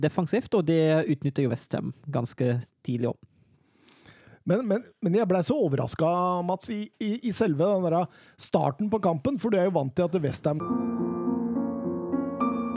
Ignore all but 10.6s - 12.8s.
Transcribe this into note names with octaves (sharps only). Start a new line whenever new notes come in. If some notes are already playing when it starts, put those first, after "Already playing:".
Already playing: A2 F3 D6
A#3
F3
A#3
C#4
F3
C#4
A#3 D6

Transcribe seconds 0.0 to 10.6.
defensivt, og det utnytter jo Westham ganske tidlig òg. Men, men, men jeg blei så overraska, Mats, i, i, i selve den der starten på kampen. For du er jo vant til at Westham